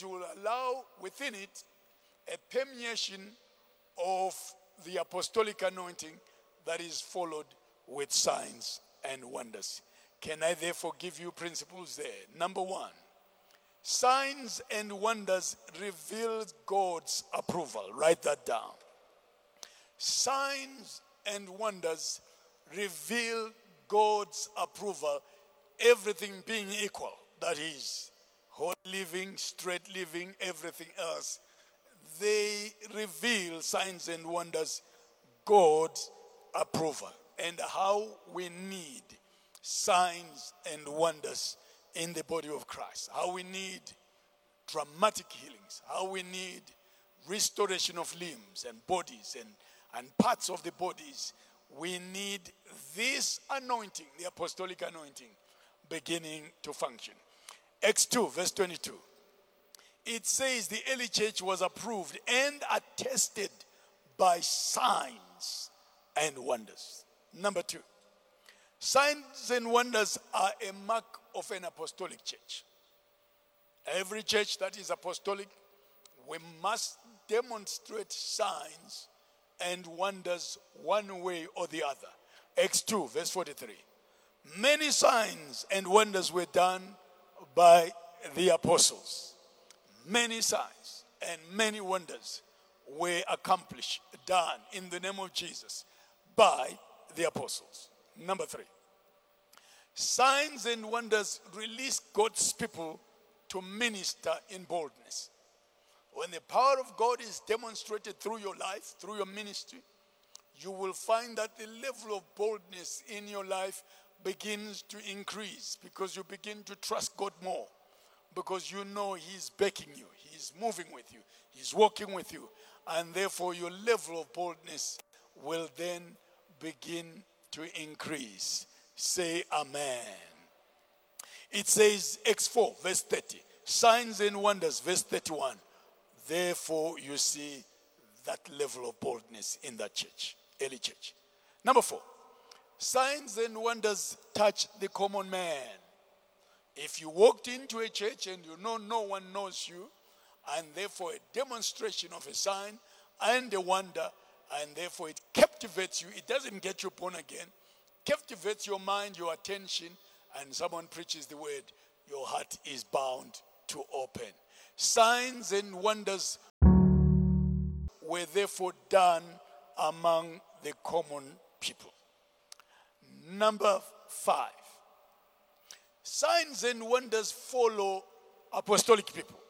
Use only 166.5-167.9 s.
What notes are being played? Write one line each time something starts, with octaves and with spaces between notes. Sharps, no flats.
D2 F#3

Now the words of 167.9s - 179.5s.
were therefore done among the common people. Number five, signs and wonders follow apostolic people